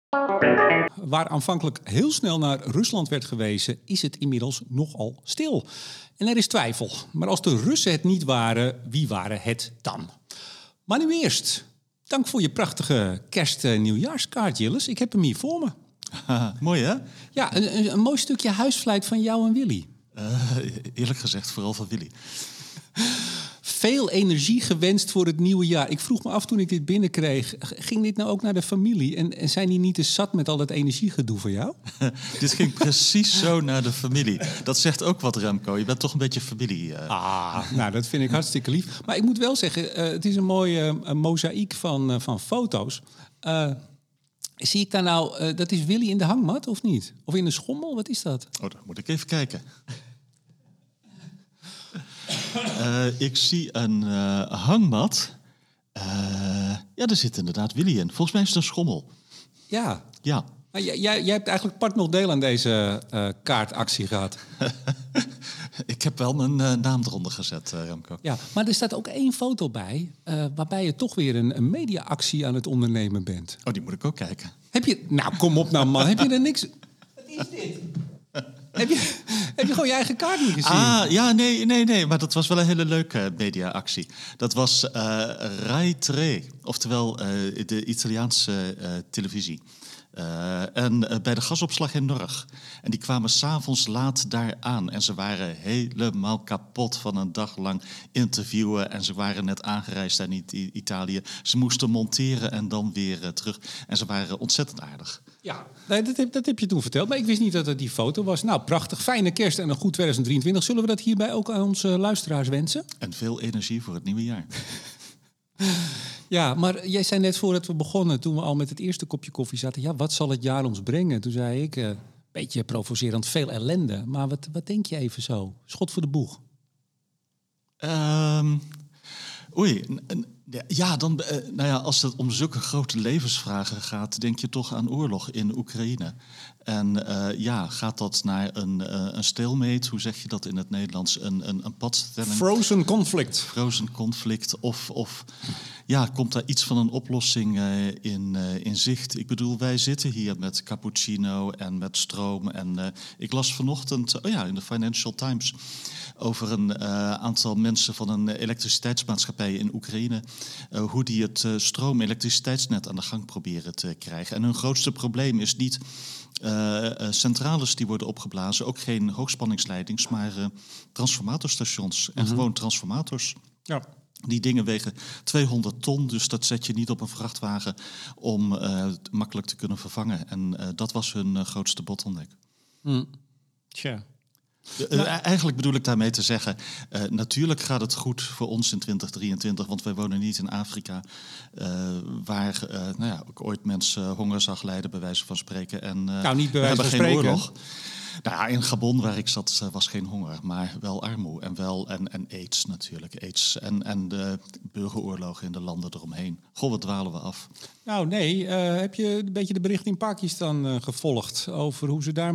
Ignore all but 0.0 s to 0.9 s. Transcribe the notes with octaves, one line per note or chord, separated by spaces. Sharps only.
C#4
G3
F#2 B2 D3
G#4 D5 D#5
E3